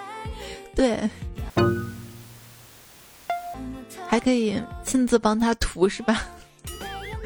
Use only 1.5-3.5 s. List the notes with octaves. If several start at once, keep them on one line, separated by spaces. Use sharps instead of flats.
B1 G2 A#2 D#6 F#6
F5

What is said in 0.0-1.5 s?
对，